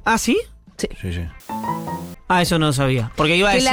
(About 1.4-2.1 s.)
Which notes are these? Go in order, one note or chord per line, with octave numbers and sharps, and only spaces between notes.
A2 A5
A#5
E3 B5
F2 A#5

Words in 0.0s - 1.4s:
¿Ah, sí? Sí. Sí, sí.